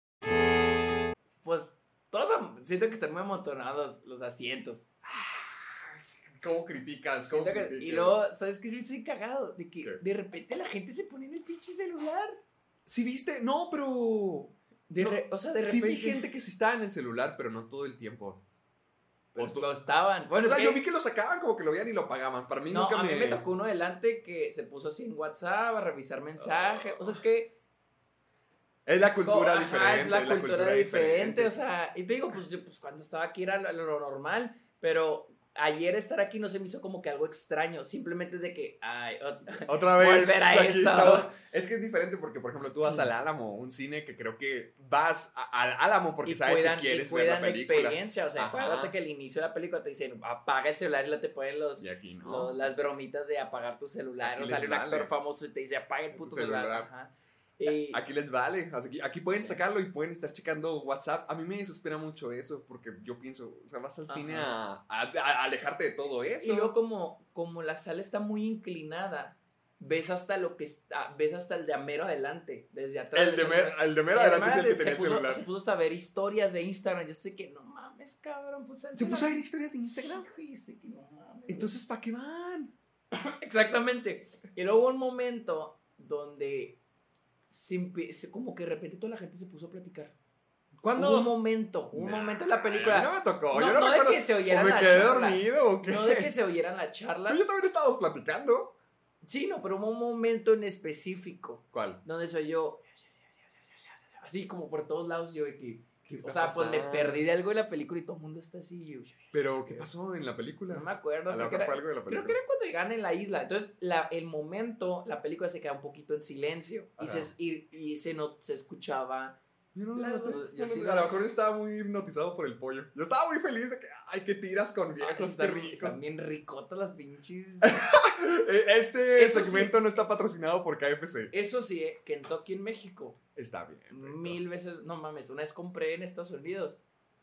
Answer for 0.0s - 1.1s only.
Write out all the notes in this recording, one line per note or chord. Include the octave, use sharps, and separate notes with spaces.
E2 G#4 A4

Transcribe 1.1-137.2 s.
pues, todos siento que están muy amontonados los asientos. ¿Cómo criticas? ¿Cómo Siento que- criticas? y luego, ¿sabes qué? Sí, soy cagado. De que ¿Qué? de repente la gente se pone en el pinche celular. ¿Sí viste? No, pero. De No, re- o sea, de Sí repente. vi gente que sí estaba en el celular, pero no todo el tiempo. pues, O lo estaban. Bueno, o sea, es que- yo vi que lo sacaban como que lo veían y lo pagaban. Para mí No, nunca a me... mí me tocó uno delante que se puso así en WhatsApp a revisar mensajes. O sea, es que. Es la cultura Ajá, diferente. Es la cultura, diferente, o sea. Y te digo, pues yo, pues cuando estaba aquí era lo, lo normal. Pero ayer estar aquí no se me hizo como que algo extraño. Simplemente de que. Ay, ot- Otra vez. Volver a esto. estamos. Es que es diferente porque, por ejemplo, tú vas al Álamo, un cine que creo que vas a- al Álamo porque y sabes cuidan, que y quieres ver cuidan la película. experiencia. O sea, Ajá. acuérdate que al inicio de la película te dicen apaga el celular y te ponen los, Y aquí no. los- las bromitas de apagar tu celular. Aquí o un vale. actor famoso y te dice apaga el puto celular. celular. Ajá. Y- Aquí les vale. Aquí, aquí pueden sacarlo y pueden estar checando WhatsApp. A mí me desespera mucho eso porque yo pienso, o sea, vas al Ajá. cine a, a- a alejarte de todo eso. Y luego como, como la sala está muy inclinada, ves hasta lo que está, ves hasta el de Amero adelante, desde atrás. el, de mer, el de mero el adelante es el que se tenía el puso, celular. Se puso hasta a ver historias de Instagram. Yo sé que no mames, cabrón. Pues, ¿Se puso a ver historias de Instagram? Sí, sí, que no mames. Entonces, ¿para qué van? Exactamente. Y luego hubo un momento donde se empie- se- como que de repente toda la gente se puso a platicar. ¿Cuándo? Hubo un momento, un Nah, momento en la a mí película. No me tocó. No, yo no, no de que se oyeran las charlas. dormido o qué. No de que se oyeran las charlas. Pero yo también estábamos platicando. Sí, no, pero hubo un momento en específico ¿Cuál? donde soy yo así como por todos lados yo ¿Qué o sea, pues pasando? perdí de algo de la película y todo el mundo está así. Pero, ¿qué pasó en la película? no me acuerdo. Creo que era- algo de la Creo que era cuando llegan en la isla. Entonces, la, el momento, la película se queda un poquito en silencio. Y se, y, y se, no, se escuchaba. Yo no lo La- noté. yo Yo no- sí a lo- mejor yo estaba muy hipnotizado por el pollo. Yo estaba muy feliz de que, ay, que tiras con Ay, viejos, qué están, rico. están bien ricotas las pinches. Eh, Este Eso segmento no está patrocinado por KFC. Eso sí, eh, Kentucky en México. Está bien. rico. Mil veces. No mames, una vez compré en Estados Unidos.